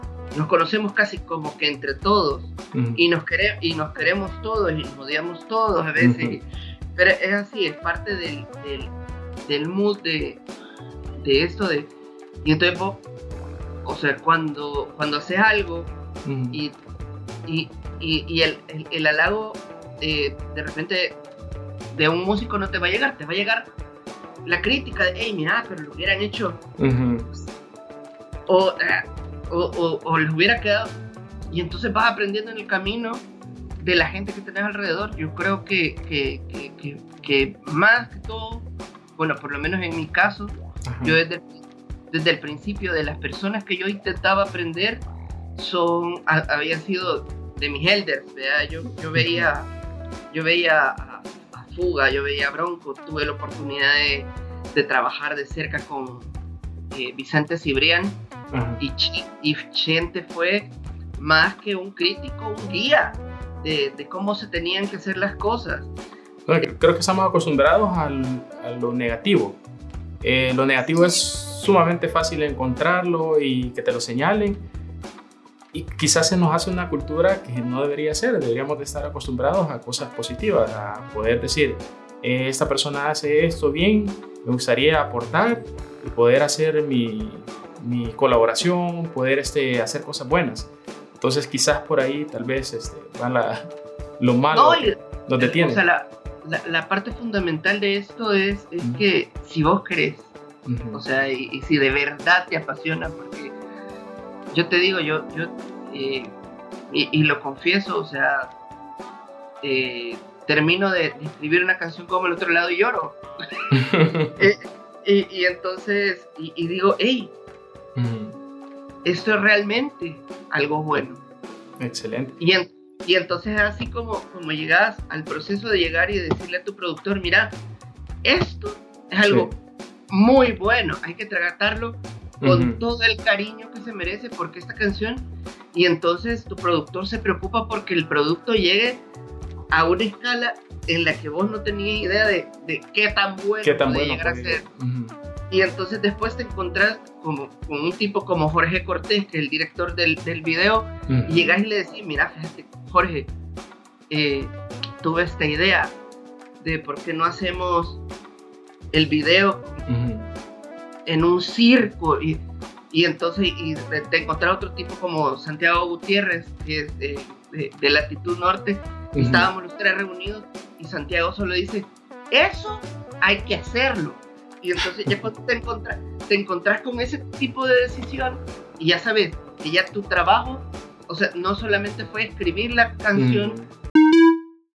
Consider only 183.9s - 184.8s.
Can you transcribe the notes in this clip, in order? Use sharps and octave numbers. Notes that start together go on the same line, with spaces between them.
D#4
E4